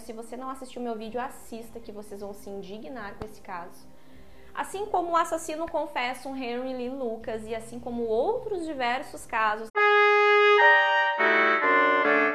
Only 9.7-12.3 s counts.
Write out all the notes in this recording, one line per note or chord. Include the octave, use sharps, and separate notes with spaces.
G#4
D5 G5 A#5
G3 A3 D#4 E4 F#4
F#2 D4 A5 C6
D3 A3 C#4 D4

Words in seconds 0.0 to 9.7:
Se você não assistiu meu vídeo, assista que vocês vão se indignar com esse caso. Assim como o assassino confesso, um Henry Lee Lucas, e assim como outros diversos casos